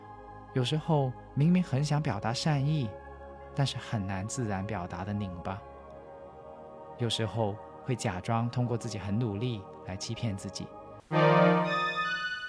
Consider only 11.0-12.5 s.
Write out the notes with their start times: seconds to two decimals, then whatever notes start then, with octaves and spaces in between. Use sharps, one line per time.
11.10 D#3 F3 D#4 D5
11.63 D#6 A6
12.03 F#6